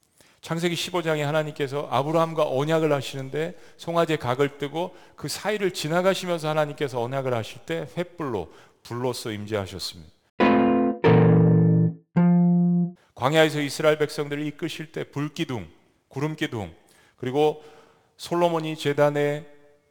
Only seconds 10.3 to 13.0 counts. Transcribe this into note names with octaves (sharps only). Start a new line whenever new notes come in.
A3 C4 F4 B4
A#2 E3 C#4 A4 A#4
F3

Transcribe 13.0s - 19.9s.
광야에서 이스라엘 백성들을 이끄실 때 불기둥, 구름 기둥, 그리고 솔로몬이 제단에